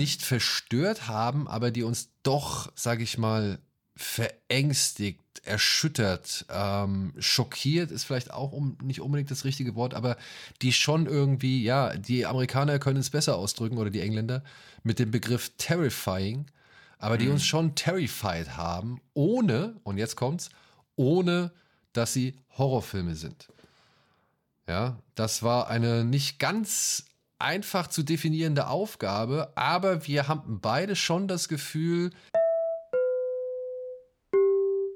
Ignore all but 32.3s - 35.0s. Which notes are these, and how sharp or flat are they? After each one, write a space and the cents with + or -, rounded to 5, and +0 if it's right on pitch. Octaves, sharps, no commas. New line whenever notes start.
E5 +0
B4 +40
G4 -5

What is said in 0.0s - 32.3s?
nicht verstört haben, aber die uns doch, sag ich mal, verängstigt, erschüttert, ähm, schockiert ist vielleicht auch um, nicht unbedingt das richtige Wort, aber die schon irgendwie, ja, die Amerikaner können es besser ausdrücken oder die Engländer mit dem Begriff terrifying, aber die mhm. uns schon terrified haben, ohne, und jetzt kommt's, ohne, dass sie Horrorfilme sind. Ja, das war eine nicht ganz einfach zu definierende Aufgabe, aber wir haben beide schon das Gefühl,